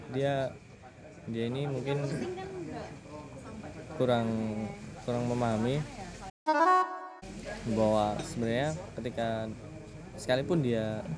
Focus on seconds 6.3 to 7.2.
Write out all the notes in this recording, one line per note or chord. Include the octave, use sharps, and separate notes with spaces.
D#4
D4
E4
F#4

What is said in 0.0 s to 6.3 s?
dia dia ini mungkin kurang kurang memahami